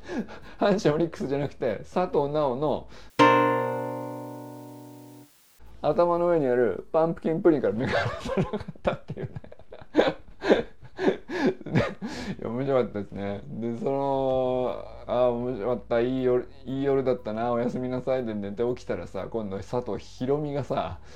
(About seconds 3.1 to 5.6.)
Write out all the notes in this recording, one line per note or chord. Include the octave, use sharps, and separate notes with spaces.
B2 D4 A#4 C5